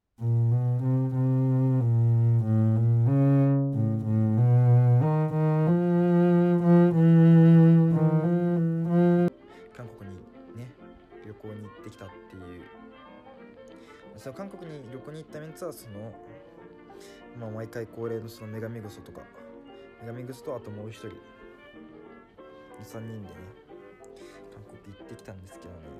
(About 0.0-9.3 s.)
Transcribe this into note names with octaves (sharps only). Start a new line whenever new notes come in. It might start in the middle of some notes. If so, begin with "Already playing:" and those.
A#2
B2
C3
C3
A#2
A2
A#2
C#3
A2
A2
B2
D#3
D#3
F3
F3
E3
D#3
F3
E3
F3